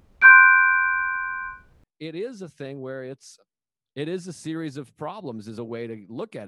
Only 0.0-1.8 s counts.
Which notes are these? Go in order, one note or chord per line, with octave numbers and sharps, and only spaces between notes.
C6 F#6 G6 D7